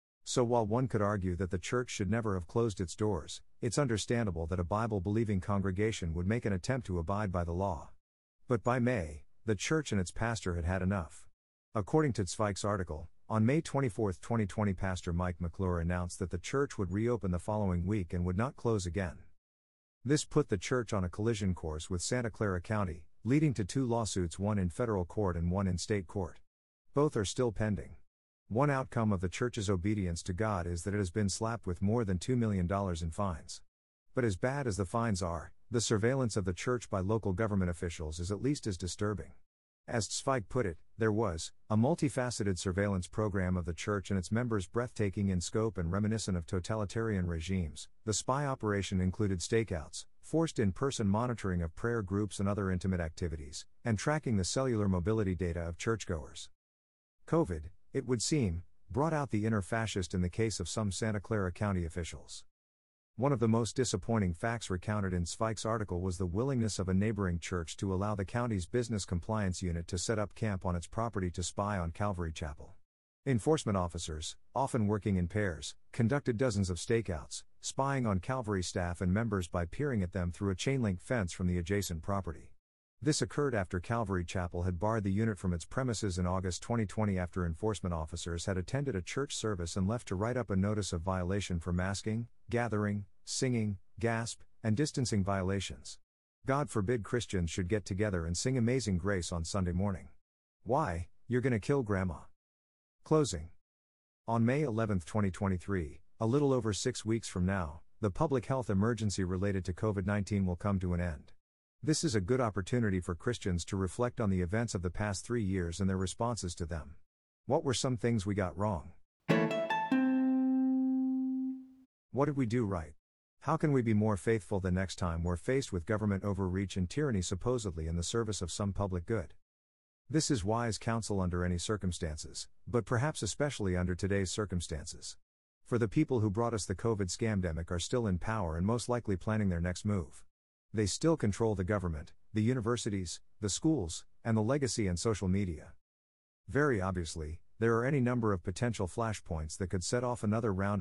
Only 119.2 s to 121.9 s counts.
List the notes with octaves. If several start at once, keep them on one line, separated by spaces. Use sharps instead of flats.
E3 A3 A#3 E4 A4 C#5
E5
A5
C4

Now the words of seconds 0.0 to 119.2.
So while one could argue that the church should never have closed its doors, it's understandable that a Bible believing congregation would make an attempt to abide by the law. But by May, the church and its pastor had had enough. According to Zweig's article, on May 24, 2020, Pastor Mike McClure announced that the church would reopen the following week and would not close again. This put the church on a collision course with Santa Clara County, leading to two lawsuits one in federal court and one in state court. Both are still pending. One outcome of the church's obedience to God is that it has been slapped with more than $2 million in fines. But as bad as the fines are, the surveillance of the church by local government officials is at least as disturbing. As Zweig put it, There was a multifaceted surveillance program of the church and its members, breathtaking in scope and reminiscent of totalitarian regimes. The spy operation included stakeouts, forced in person monitoring of prayer groups and other intimate activities, and tracking the cellular mobility data of churchgoers. COVID, it would seem, brought out the inner fascist in the case of some Santa Clara County officials. One of the most disappointing facts recounted in Zweig's article was the willingness of a neighboring church to allow the county's business compliance unit to set up camp on its property to spy on Calvary Chapel. Enforcement officers, often working in pairs, conducted dozens of stakeouts, spying on Calvary staff and members by peering at them through a chain link fence from the adjacent property. This occurred after Calvary Chapel had barred the unit from its premises in August 2020 after enforcement officers had attended a church service and left to write up a notice of violation for masking, gathering, singing, gasp, and distancing violations. God forbid Christians should get together and sing Amazing Grace on Sunday morning. Why, you're gonna kill Grandma. Closing. On May 11, 2023, a little over six weeks from now, the public health emergency related to COVID 19 will come to an end. This is a good opportunity for Christians to reflect on the events of the past three years and their responses to them. What were some things we got wrong?